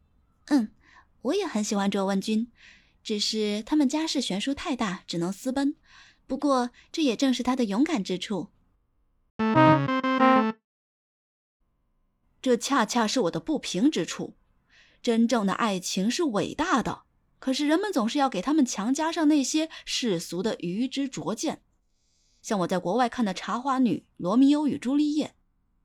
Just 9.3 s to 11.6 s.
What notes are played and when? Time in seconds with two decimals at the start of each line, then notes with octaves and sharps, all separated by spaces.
9.39 A3
9.55 C3 D#4
9.67 D#3
9.72 C#3
9.88 C4
10.03 C4
10.20 A#3 C4
10.36 A3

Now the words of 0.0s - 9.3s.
嗯，我也很喜欢卓文君，只是他们家世悬殊太大，只能私奔。不过这也正是他的勇敢之处。